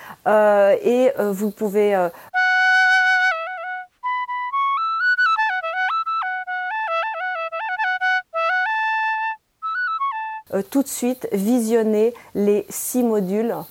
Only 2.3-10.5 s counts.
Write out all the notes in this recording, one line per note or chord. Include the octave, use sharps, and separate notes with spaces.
F#5
E5
F#5
E5
F#5
B5
B5
C#6
E6
F#6
F#6
E6
A5
F#5
E5
F#5
E6
E6
F#5
F#5
A5
E5
A5
E5
F#5
E5
E5
A5
F#5
A5
F#5
F#5
E5
F#5
A5
E6
F#6
E6
C#6
A5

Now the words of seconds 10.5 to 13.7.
tout de suite visionner les six modules.